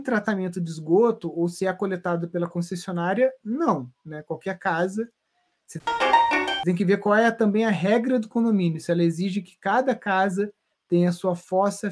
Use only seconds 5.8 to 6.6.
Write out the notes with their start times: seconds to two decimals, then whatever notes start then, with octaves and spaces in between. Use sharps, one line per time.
5.87 A#4
6.00 G#3 C4 F#4 G4
6.13 A#5
6.31 D4 F#4
6.48 G5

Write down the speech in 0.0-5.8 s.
tratamento de esgoto ou se é coletado pela concessionária, não. Né? Qualquer casa, você